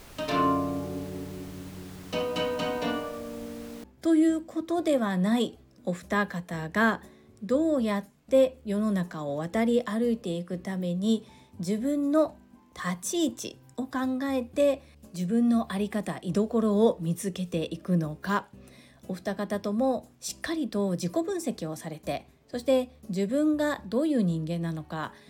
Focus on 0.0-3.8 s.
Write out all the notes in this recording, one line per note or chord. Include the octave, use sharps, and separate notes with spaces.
D#4
F#2 D3 D4 F4
B3 D#4
B3 D#4
B3 D#4
A#3 D4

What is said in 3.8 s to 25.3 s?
ということではないお二方がどうやって世の中を渡り歩いていくために自分の立ち位置を考えて自分の在り方居所を見つけていくのかお二方ともしっかりと自己分析をされてそして自分がどういう人間なのか